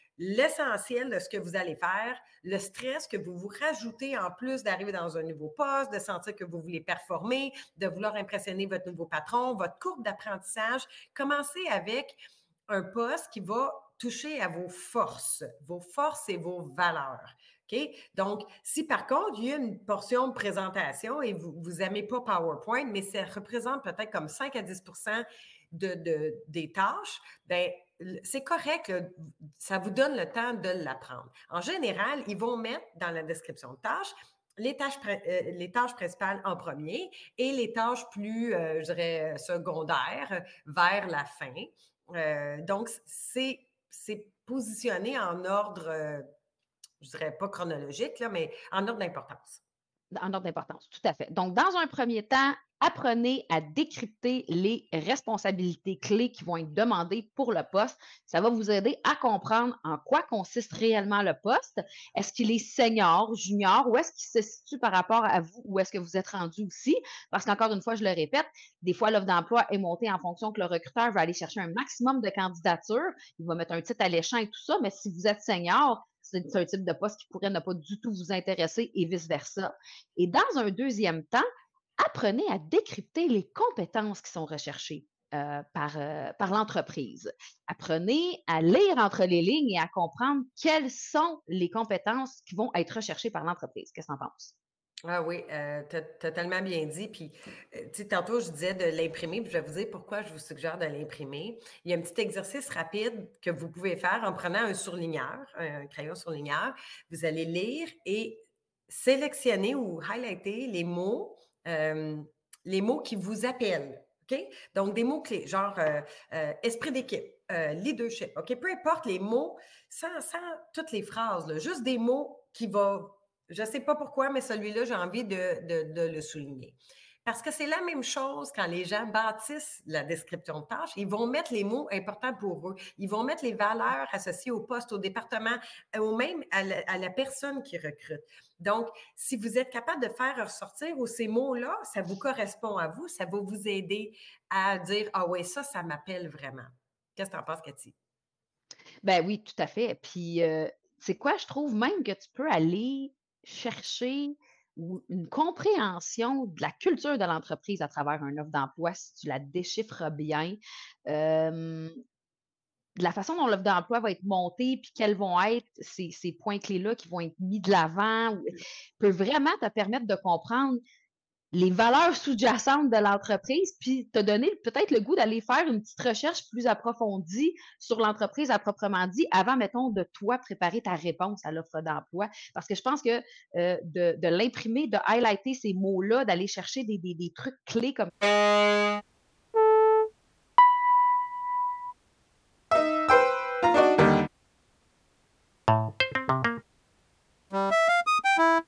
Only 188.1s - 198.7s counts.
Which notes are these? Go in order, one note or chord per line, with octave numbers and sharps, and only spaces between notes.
G#3
A4
B5
D#4 E5
B4 C5 G5 E6
F4 F5 A#5
D4 D#4 F#4 D5
D#2 D3 D#3 G3
A2
C5
C4
C3
A#3
G3
E5
F5
D#6
G5
E4